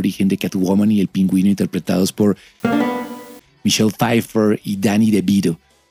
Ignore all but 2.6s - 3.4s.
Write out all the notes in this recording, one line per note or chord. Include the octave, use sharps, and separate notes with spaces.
A#3
D4
B3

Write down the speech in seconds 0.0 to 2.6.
origen de Catwoman y el pingüino interpretados por